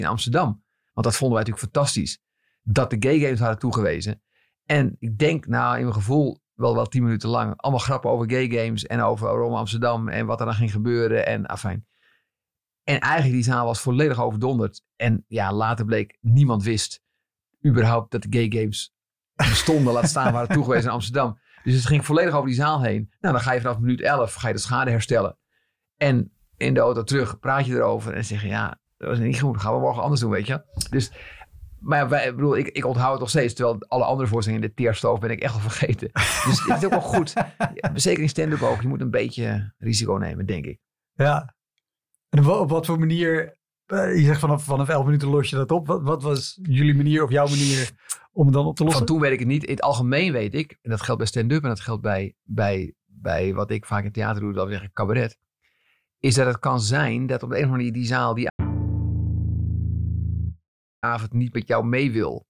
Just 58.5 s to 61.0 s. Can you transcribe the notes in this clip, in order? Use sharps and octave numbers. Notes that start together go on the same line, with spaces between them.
E2 A2 D4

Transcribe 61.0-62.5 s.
avond niet met jou mee wil.